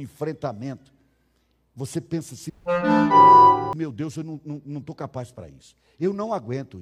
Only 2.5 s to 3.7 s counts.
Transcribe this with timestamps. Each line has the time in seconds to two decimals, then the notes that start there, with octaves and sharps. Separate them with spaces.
2.67 F3
2.83 E3 A3 D4
3.11 A2 D#3 F#4 G4 B5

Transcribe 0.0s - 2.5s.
enfrentamento, você pensa assim: